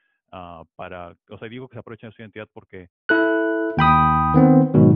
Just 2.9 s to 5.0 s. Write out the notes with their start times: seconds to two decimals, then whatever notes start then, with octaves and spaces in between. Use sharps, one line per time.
3.09 E4 A4 F#6
3.77 D#2 G5 B5 D#6
4.34 D#3 B3 C4
4.74 G#2 B2 D#3 F#3